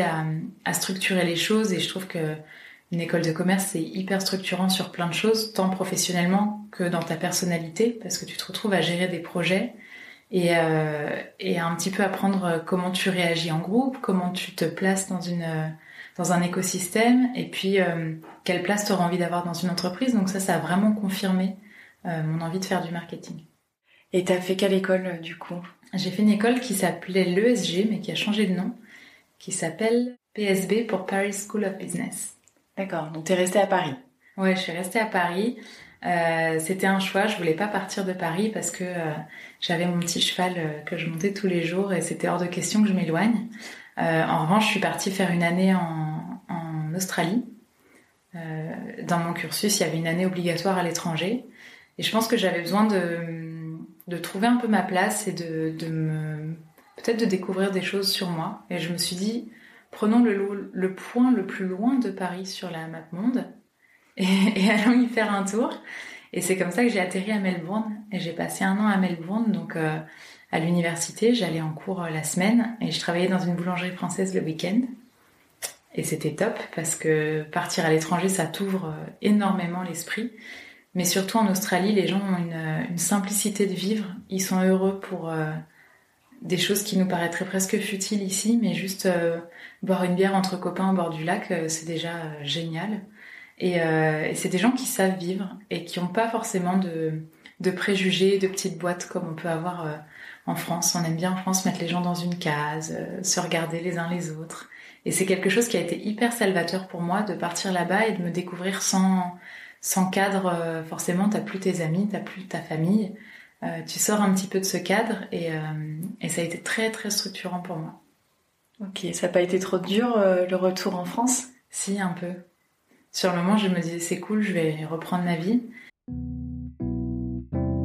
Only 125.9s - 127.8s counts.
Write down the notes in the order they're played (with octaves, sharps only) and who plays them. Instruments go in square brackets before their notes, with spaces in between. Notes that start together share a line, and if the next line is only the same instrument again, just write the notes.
[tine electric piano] D2 C3 E3 B3
C2 B2 F#3 B3 E4
E2 C3 G3 C4 E4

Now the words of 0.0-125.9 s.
à, structurer les choses et je trouve que une école de commerce c'est hyper structurant sur plein de choses, tant professionnellement que dans ta personnalité, parce que tu te retrouves à gérer des projets et, euh, un petit peu apprendre comment tu réagis en groupe, comment tu te places dans un écosystème et puis euh, quelle place tu auras envie d'avoir dans une entreprise. Donc ça, ça a vraiment confirmé euh, mon envie de faire du marketing. Et t'as fait quelle école euh, du coup? J'ai fait une école qui s'appelait l'ESG mais qui a changé de nom, qui s'appelle PSB pour Paris School of Business. D'accord, donc t'es restée à Paris Ouais, je suis restée à Paris. Euh, c'était un choix, je voulais pas partir de Paris parce que euh, j'avais mon petit cheval euh, que je montais tous les jours et c'était hors de question que je m'éloigne. en revanche, je suis partie faire une année en, en Australie. dans mon cursus, il y avait une année obligatoire à l'étranger et je pense que j'avais besoin de, de trouver un peu ma place et de, de me peut-être de découvrir des choses sur moi. Et je me suis dit, prenons le, le point le plus loin de Paris sur la map monde et, allons y faire un tour. Et c'est comme ça que j'ai atterri à Melbourne et j'ai passé un an à Melbourne, donc euh, à l'université, j'allais en cours euh, la semaine et je travaillais dans une boulangerie française le week-end. Et c'était top parce que partir à l'étranger, ça t'ouvre euh, énormément l'esprit. Mais surtout en Australie, les gens ont une, une simplicité de vivre. Ils sont heureux pour euh, des choses qui nous paraîtraient presque futiles ici, mais juste euh, boire une bière entre copains au bord du lac, c'est déjà génial. Et, euh, et c'est des gens qui savent vivre et qui n'ont pas forcément de, de préjugés, de petites boîtes comme on peut avoir euh, en France. On aime bien en France mettre les gens dans une case, euh, se regarder les uns les autres. Et c'est quelque chose qui a été hyper salvateur pour moi de partir là-bas et de me découvrir sans sans cadre. Euh, forcément, t'as plus tes amis, t'as plus ta famille. Euh, tu sors un petit peu de ce cadre et, et ça a été très très structurant pour moi. Ok, ça n'a pas été trop dur le retour en France? Si, un peu sur le moment, je me disais c'est cool, je vais reprendre ma vie.